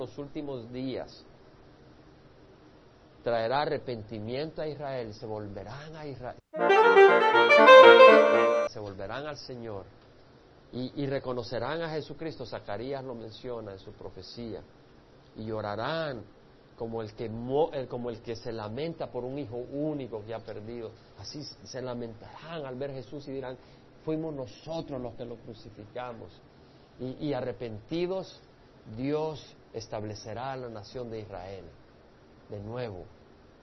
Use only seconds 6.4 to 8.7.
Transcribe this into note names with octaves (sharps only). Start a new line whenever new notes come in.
D#4
F3 A#3 D4 F4
G4
A4
G2 A#4
G4
F3 A#3 D4 F4
A4
A#2 A#4
D5
A3 D4
C5
A#2 A#4
C5
A3 D4
D5
A#2